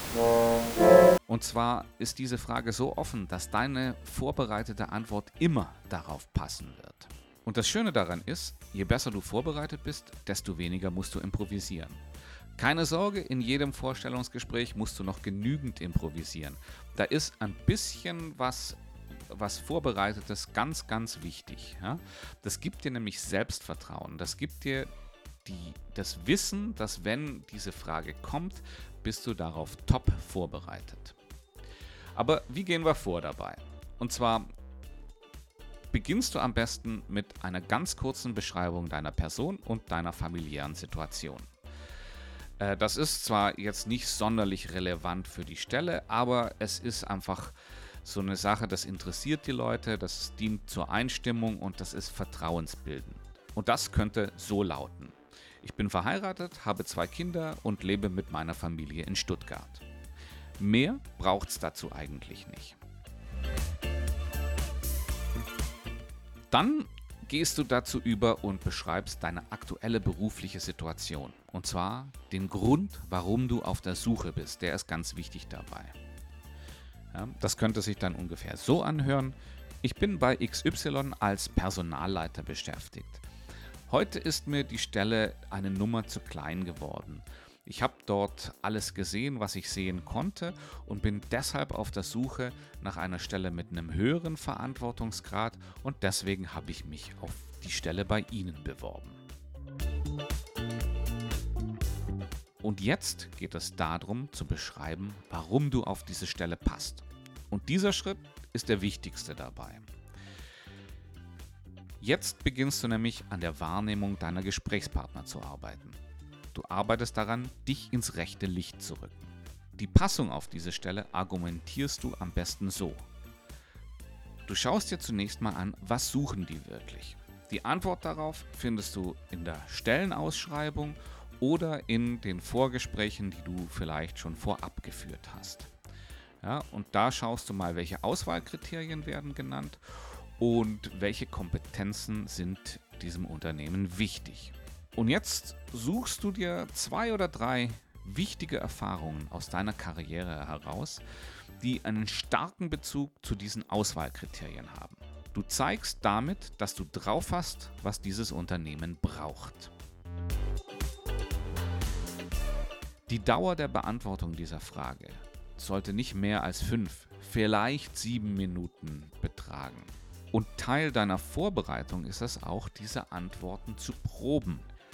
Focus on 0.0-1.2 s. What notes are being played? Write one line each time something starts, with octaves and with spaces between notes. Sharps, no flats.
A#2
A2 F3 F#3 E4 F4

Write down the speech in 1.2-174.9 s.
Und zwar ist diese Frage so offen, dass deine vorbereitete Antwort immer darauf passen wird. Und das Schöne daran ist, je besser du vorbereitet bist, desto weniger musst du improvisieren. Keine Sorge, in jedem Vorstellungsgespräch musst du noch genügend improvisieren. Da ist ein bisschen was was Vorbereitetes ganz, ganz wichtig. Ja? Das gibt dir nämlich Selbstvertrauen. Das gibt dir die, das Wissen, dass wenn diese Frage kommt, bist du darauf top vorbereitet. Aber wie gehen wir vor dabei? Und zwar beginnst du am besten mit einer ganz kurzen Beschreibung deiner Person und deiner familiären Situation. Äh, das ist zwar jetzt nicht sonderlich relevant für die Stelle, aber es ist einfach so eine Sache, das interessiert die Leute, das dient zur Einstimmung und das ist vertrauensbildend. Und das könnte so lauten. Ich bin verheiratet, habe zwei Kinder und lebe mit meiner Familie in Stuttgart. Mehr braucht es dazu eigentlich nicht. Dann gehst du dazu über und beschreibst deine aktuelle berufliche Situation. Und zwar den Grund, warum du auf der Suche bist. Der ist ganz wichtig dabei. Ja, das könnte sich dann ungefähr so anhören. Ich bin bei XY als Personalleiter beschäftigt. Heute ist mir die Stelle eine Nummer zu klein geworden. Ich habe dort alles gesehen, was ich sehen konnte und bin deshalb auf der Suche nach einer Stelle mit einem höheren Verantwortungsgrad und deswegen habe ich mich auf die Stelle bei Ihnen beworben. Und jetzt geht es darum zu beschreiben, warum du auf diese Stelle passt. Und dieser Schritt ist der wichtigste dabei. Jetzt beginnst du nämlich an der Wahrnehmung deiner Gesprächspartner zu arbeiten. Du arbeitest daran, dich ins rechte Licht zu rücken. Die Passung auf diese Stelle argumentierst du am besten so. Du schaust dir zunächst mal an, was suchen die wirklich. Die Antwort darauf findest du in der Stellenausschreibung oder in den Vorgesprächen, die du vielleicht schon vorab geführt hast. Ja, und da schaust du mal, welche Auswahlkriterien werden genannt und welche Kompetenzen sind diesem Unternehmen wichtig. Und jetzt suchst du dir zwei oder drei wichtige Erfahrungen aus deiner Karriere heraus, die einen starken Bezug zu diesen Auswahlkriterien haben. Du zeigst damit, dass du drauf hast, was dieses Unternehmen braucht. Die Dauer der Beantwortung dieser Frage sollte nicht mehr als fünf, vielleicht sieben Minuten betragen. Und Teil deiner Vorbereitung ist es auch, diese Antworten zu proben.